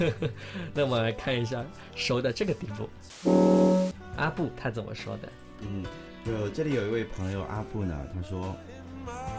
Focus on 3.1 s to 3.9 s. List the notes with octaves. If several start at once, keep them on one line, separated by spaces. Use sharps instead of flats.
D#1 F#3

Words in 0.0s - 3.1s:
那我们来看一下熟的这个地步，